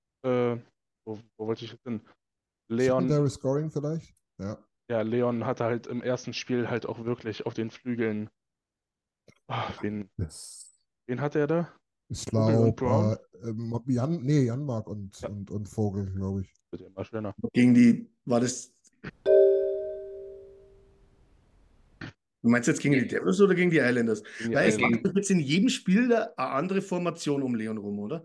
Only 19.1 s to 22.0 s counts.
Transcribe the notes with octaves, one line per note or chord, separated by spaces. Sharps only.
G4 A4 C#5 D#5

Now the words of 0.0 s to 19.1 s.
äh, wo, wo wollte ich jetzt hin? Leon, Secondary Scoring vielleicht? Ja. ja, Leon hatte halt im ersten Spiel halt auch wirklich auf den Flügeln. Ah, wen, wen hatte er da? Ich glaube, äh, Jan, nee, Janmark und, Ja. und, und Vogel, glaube ich. Wird immer schöner. Gegen die, war das,